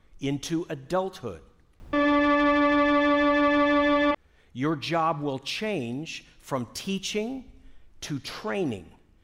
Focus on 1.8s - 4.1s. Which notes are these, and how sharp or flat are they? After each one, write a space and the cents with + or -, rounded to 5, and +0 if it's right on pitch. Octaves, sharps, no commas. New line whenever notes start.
D4 -20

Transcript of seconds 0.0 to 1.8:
into adulthood.